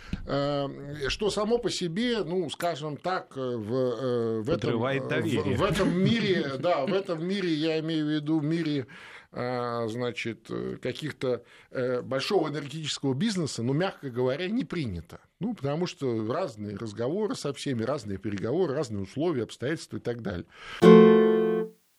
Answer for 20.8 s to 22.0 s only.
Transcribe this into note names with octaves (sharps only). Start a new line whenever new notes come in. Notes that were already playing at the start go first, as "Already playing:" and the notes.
F3 A3 F#4 A#4 C5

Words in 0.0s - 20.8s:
Э, Что само по себе, ну, скажем так, э, в, э, в, этом, в- доверие. в этом мире, да, в этом мире, я имею в виду, в мире э, значит, э, каких-то э, большого энергетического бизнеса, ну, мягко говоря, не принято. Ну, потому что разные разговоры со всеми, разные переговоры, разные условия, обстоятельства и так далее.